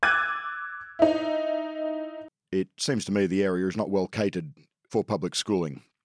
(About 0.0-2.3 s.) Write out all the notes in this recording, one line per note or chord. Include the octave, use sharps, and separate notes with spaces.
D6 E6 F#6 G#6 A6 D#7
D#4 E4